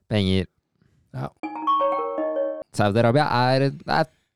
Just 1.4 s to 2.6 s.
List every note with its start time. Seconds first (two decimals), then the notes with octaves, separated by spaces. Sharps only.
1.43 D#4 G#5
1.55 A#5
1.62 D#4
1.67 C#6
1.80 C#5 A#5
1.92 G5
1.99 A#4
2.18 D#4 D#5
2.36 C#5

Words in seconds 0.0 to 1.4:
penger. Ja.